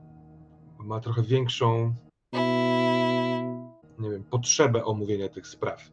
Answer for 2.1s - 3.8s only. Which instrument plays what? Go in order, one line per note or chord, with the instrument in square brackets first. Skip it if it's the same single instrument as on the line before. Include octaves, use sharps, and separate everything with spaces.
[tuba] B2 [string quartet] E4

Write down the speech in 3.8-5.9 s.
nie wiem, potrzebę omówienia tych spraw.